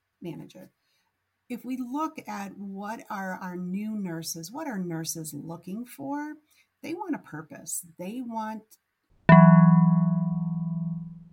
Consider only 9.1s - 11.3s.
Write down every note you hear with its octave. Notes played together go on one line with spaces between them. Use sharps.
E3 F#3